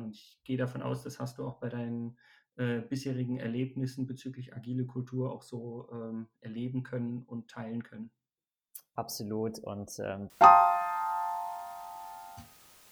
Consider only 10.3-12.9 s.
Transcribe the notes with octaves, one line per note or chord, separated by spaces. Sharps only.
F5 G5 A5 A#5 C6 D#6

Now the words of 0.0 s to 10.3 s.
Und ich gehe davon aus, das hast du auch bei deinen äh, bisherigen Erlebnissen bezüglich agile Kultur auch so ähm, erleben können und teilen können. Absolut. Und ähm,